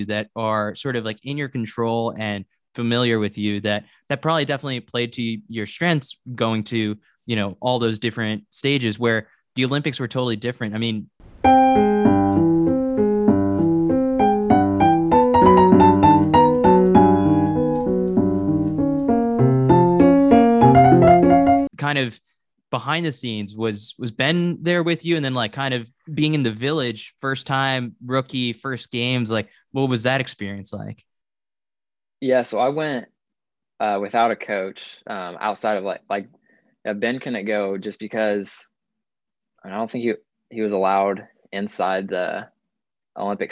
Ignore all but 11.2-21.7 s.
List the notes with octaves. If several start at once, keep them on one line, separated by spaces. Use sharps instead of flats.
C4 G5
G#3
G2
E3
C4
G#3
G2
E3
C4
G#3 G5
G2 F#5
E3 G5
B3 A5
A#5
F#3 B5
A#5
G2
A5
D#3 A5
B3 A#5
F#3 A5
G2 G#5
D#3
B3
F#3
G2
D#3
C#4
A#3
C3
F3 A5
C#4
A#3
C3 G#5
F5
F#5
F3
E5
F5
C#4
F5
F5